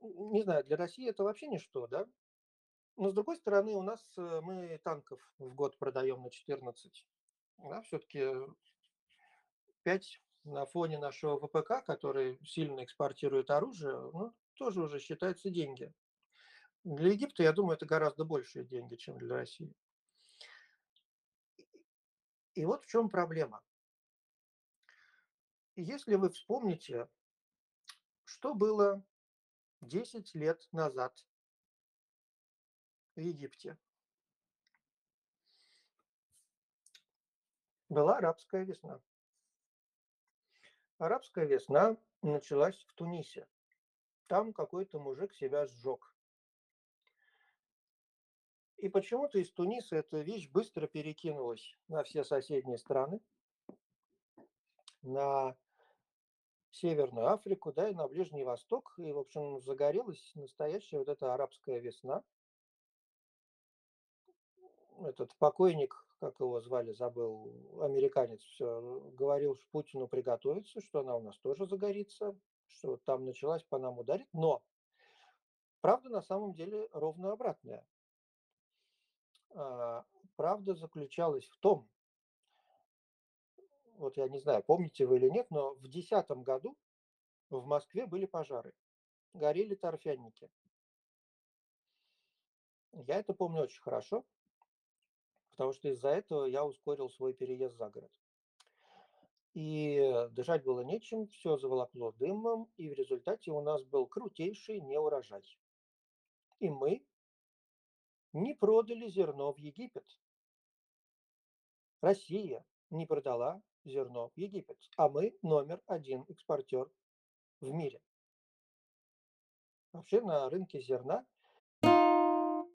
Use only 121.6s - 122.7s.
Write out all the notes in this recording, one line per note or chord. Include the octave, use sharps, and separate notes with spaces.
D#4 F4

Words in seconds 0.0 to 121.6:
Ну, не знаю, для России это вообще ничто, да? Но с другой стороны, у нас э, мы танков в год продаем на 14. Да, все-таки 5 на фоне нашего ВПК, который сильно экспортирует оружие, ну, тоже уже считаются деньги. Для Египта, я думаю, это гораздо большие деньги, чем для России. И вот в чем проблема. Если вы вспомните, что было 10 лет назад в Египте. Была арабская весна. Арабская весна началась в Тунисе. Там какой-то мужик себя сжег. И почему-то из Туниса эта вещь быстро перекинулась на все соседние страны, на Северную Африку, да, и на Ближний Восток. И, в общем, загорелась настоящая вот эта арабская весна– этот покойник, как его звали, забыл, американец, все, говорил что Путину приготовиться, что она у нас тоже загорится, что там началась по нам ударить. Но правда на самом деле ровно обратная. А, правда заключалась в том, вот я не знаю, помните вы или нет, но в 2010 году в Москве были пожары, горели торфяники. Я это помню очень хорошо потому что из-за этого я ускорил свой переезд за город. И дышать было нечем, все заволокло дымом, и в результате у нас был крутейший неурожай. И мы не продали зерно в Египет. Россия не продала зерно в Египет, а мы номер один экспортер в мире. Вообще на рынке зерна